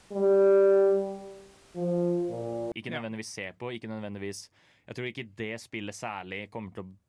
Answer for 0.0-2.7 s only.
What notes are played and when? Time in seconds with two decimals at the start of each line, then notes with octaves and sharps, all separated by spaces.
0.12 G3
1.75 F3
2.30 A#2